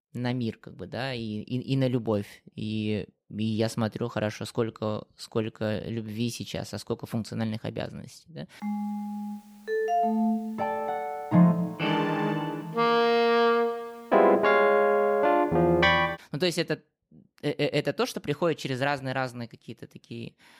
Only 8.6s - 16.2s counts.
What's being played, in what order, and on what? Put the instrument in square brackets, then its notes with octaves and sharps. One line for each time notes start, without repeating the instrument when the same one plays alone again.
[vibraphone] G#3
A4
F5
A3
[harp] A4 D5 G5 A5
F#5
F3 G#3 A3 D#4
[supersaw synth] D#3 G#3 A5 [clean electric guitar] E3 D4 A4
[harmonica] A#3
[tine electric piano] G3 G#3 B3 C4 E4 F4
G#3 C#5 F5
D4 F4
E2 F3
D5 G5 B5 C#6 D6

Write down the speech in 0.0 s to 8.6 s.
на мир, как бы, да, и, и, и на любовь. И, и я смотрю хорошо, сколько, сколько любви сейчас, а сколько функциональных обязанностей, да.